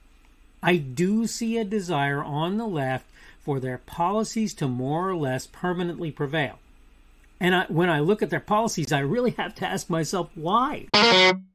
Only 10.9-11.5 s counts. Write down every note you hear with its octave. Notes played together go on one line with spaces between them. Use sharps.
G#3
A#3
F#3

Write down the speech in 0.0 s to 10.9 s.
I do see a desire on the left for their policies to more or less permanently prevail. And I, when I look at their policies, I really have to ask myself, why?